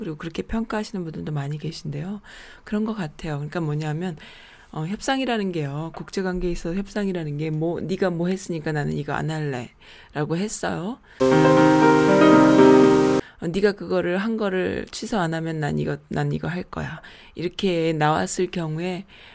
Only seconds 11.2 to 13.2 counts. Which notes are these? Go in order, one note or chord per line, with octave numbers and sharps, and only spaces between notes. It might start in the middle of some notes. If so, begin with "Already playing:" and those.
Already playing: C3 C5
D#3
C5
D#3
C3 A#4
G3
D#4
C3
C3
C3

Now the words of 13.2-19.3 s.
어, 네가 그거를 한 거를 취소 안 하면 난 이거 난 이거 할 거야. 이렇게 나왔을 경우에